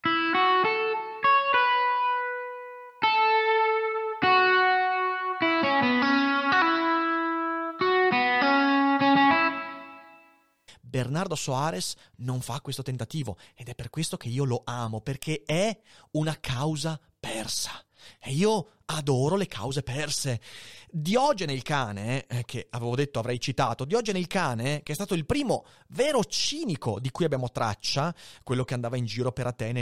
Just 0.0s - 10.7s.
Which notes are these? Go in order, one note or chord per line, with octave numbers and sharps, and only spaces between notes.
E4
F#4
A4
C#5
B4
A4
F#4
E4
C#4
B3
C#4
F#4
E4
F#4
B3
C#4
C#4
C#4
E4